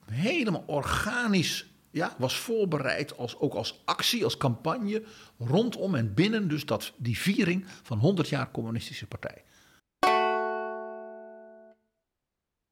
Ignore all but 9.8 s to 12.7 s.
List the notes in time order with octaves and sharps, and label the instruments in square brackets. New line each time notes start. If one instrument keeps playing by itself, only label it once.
[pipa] A3 F#4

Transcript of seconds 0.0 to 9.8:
helemaal organisch ja, was voorbereid, als, ook als actie, als campagne, rondom en binnen dus dat, die viering van 100 jaar communistische partij.